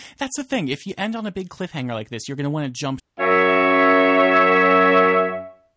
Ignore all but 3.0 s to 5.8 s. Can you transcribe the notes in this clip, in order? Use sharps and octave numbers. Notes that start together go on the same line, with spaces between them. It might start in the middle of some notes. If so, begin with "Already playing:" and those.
F#2 C#5 E5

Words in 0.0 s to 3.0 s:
that's the thing. If you end on a big cliffhanger like this, you're going to want to jump